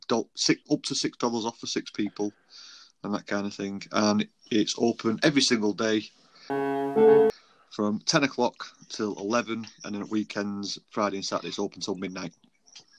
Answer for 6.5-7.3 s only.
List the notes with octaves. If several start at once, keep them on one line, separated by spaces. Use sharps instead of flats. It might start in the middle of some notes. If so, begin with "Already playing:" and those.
Already playing: C#3
D3 A3 A4
C#3